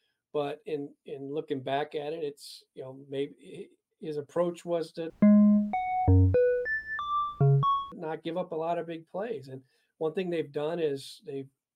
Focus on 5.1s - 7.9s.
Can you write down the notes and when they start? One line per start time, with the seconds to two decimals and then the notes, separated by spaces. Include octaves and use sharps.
5.22 G#3
5.73 F#5
6.08 F#2
6.34 B4
6.65 A6
6.99 D6
7.41 C#3
7.63 C#6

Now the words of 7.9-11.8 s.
not give up a lot of big plays. And one thing they've done is they've